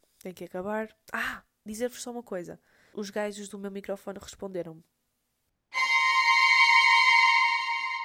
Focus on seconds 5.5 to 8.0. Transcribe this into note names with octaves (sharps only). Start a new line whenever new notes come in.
A#5 C6 C#7